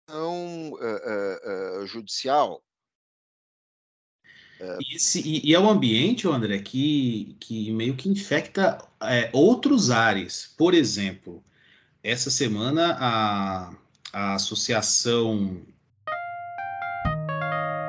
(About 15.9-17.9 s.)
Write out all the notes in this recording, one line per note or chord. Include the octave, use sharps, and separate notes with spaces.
D#5
F5
G5
F5
D#3 D#5
C#5
F5
D#5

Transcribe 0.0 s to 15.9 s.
uh, uh, uh, judicial. E, esse, e, e, é o ambiente, André, que, que meio que infecta é, outros ares. Por exemplo, essa semana a, a associação